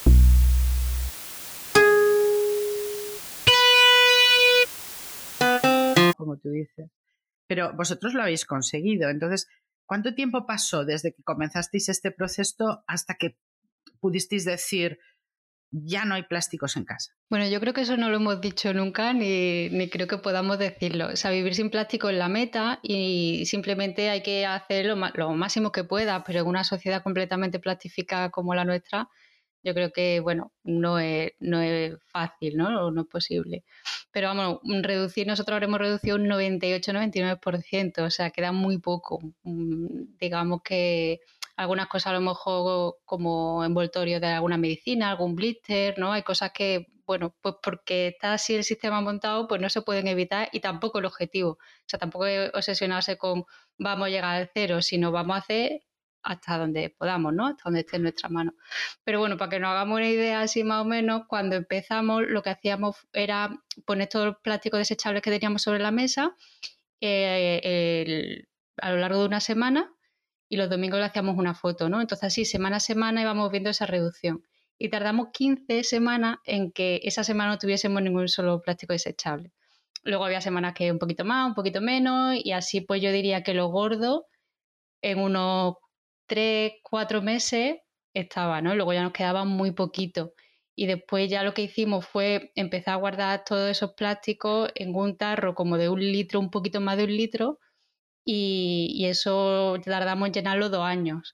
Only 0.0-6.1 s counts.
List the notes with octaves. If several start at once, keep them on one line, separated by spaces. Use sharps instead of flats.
B1
G#4
B4
B3
C4
F3